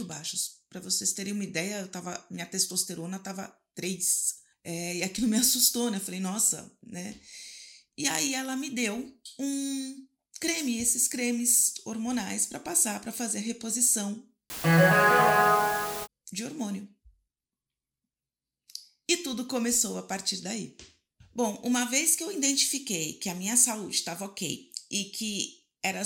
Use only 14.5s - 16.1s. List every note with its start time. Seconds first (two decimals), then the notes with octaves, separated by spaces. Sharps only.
14.64 E3
14.78 F#3
14.91 G#3
15.10 B3
15.19 A3
15.27 G#3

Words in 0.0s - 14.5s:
baixos. Para vocês terem uma ideia, eu tava, minha testosterona estava 3. É, e aquilo me assustou, né? Eu falei, nossa, né? E aí ela me deu um creme, esses cremes hormonais para passar para fazer reposição